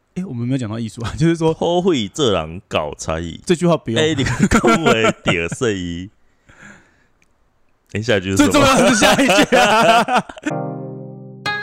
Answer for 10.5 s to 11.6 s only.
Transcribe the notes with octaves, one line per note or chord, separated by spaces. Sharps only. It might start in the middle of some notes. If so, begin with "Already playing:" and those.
Already playing: C3 D#3 G3 F4
G#4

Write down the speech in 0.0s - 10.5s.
诶、我们没有讲到艺术啊， 就是说后会这人搞才艺，这句话不用，哎，你恭维点色一。哎，下一句是？最重要的是下一句啊。